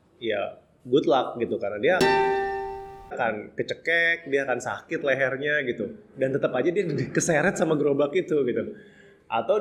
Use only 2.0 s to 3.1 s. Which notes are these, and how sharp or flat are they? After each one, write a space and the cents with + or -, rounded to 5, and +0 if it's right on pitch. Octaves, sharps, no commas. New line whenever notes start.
G4 +0 A5 +35